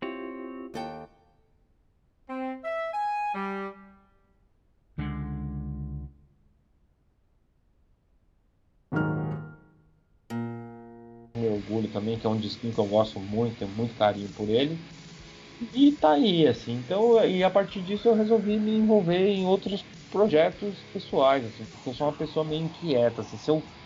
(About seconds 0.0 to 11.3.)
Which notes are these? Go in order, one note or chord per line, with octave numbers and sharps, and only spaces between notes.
C4 E4 F4 G4 C#5
D#2 A4 G5
C4
E5
G#5
G3
C#2 D3 G#3
D#1 G#2 D#3 F#3 D#4 F6
A#2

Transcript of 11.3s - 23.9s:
me orgulho também, que é um disquinho que eu gosto muito, tenho muito carinho por ele. E tá aí, assim. Então, e a partir disso eu resolvi me envolver em outros projetos pessoais, assim, porque eu sou uma pessoa meio inquieta, assim, se eu,